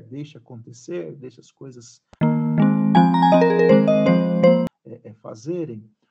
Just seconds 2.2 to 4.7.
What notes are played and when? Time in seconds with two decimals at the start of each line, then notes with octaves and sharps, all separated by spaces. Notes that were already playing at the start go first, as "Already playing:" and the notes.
2.21 D#3 A#3
2.58 D#3 G#3 C4
2.95 F3 C4 G#5
3.14 A#5
3.22 G#5
3.32 F3 C4 D#5
3.41 A#4
3.50 G#4
3.59 A#4
3.69 D#3 G#3 C4 C5
3.88 D#5
4.06 F3 G#3 C4 C5
4.43 F3 A#3 C5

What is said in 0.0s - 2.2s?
Deixa acontecer, deixa as coisas